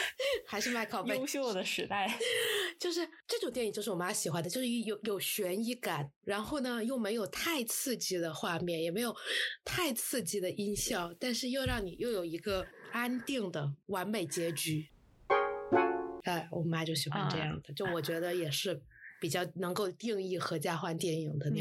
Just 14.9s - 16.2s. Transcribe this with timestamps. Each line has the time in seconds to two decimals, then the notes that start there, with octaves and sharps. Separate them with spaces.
15.30 G#4 A#4 C#5 G5 C6 C#6
15.72 C#4 F4 F#4 A4 F#5 G#5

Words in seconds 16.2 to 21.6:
哎，我妈就喜欢这啊样的，就我觉得也是比较能够定义合家欢电影的那种。